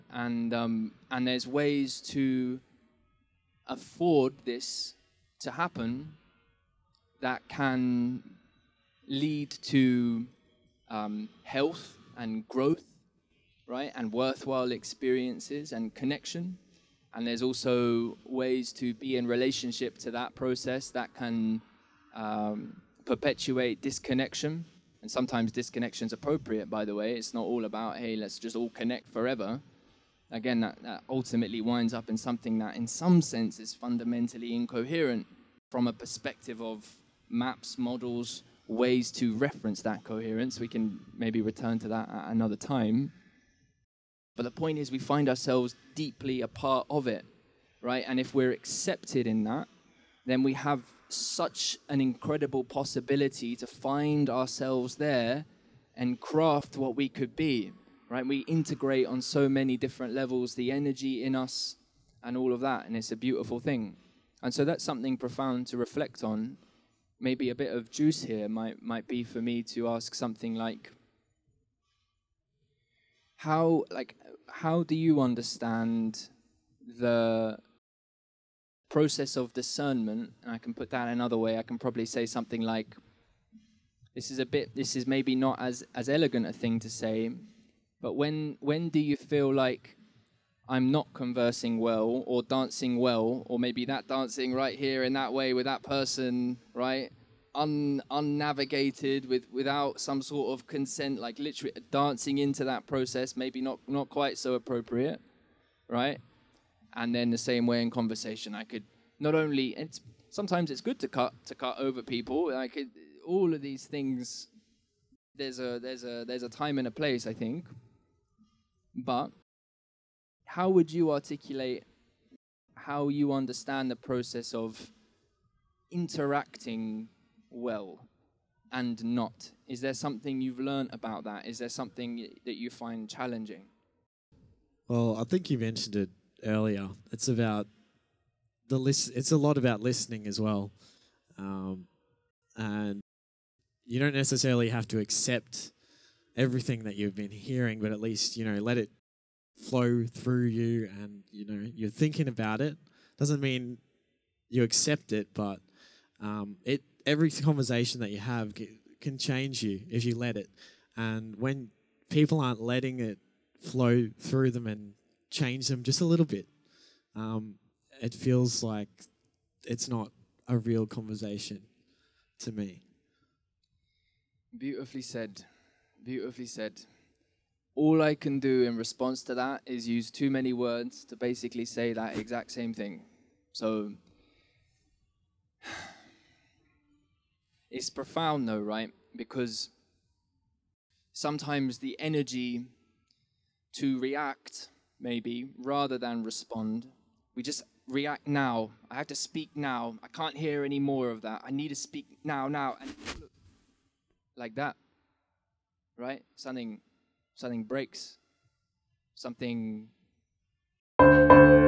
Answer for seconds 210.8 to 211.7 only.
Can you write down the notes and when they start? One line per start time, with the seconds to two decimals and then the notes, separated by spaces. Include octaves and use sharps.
210.99 D2 C5
211.30 D2 C5